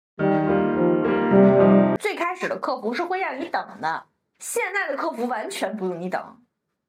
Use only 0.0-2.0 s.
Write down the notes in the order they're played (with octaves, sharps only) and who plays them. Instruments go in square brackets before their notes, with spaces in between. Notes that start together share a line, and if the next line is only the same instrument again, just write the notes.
[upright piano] D#3 [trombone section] G3
[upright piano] G3 A#3 F4
[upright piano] D#3 [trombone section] F3
[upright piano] G3 A#3 F4
[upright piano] C3 [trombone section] G3
[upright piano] F3 D#4 G4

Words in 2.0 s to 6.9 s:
最开始的客服是会让你等的，现在的客服完全不用你等。